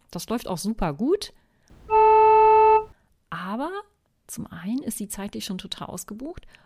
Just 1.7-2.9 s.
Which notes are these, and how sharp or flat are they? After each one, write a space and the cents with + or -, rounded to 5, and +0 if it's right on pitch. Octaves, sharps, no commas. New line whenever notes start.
A4 -35 A5 +0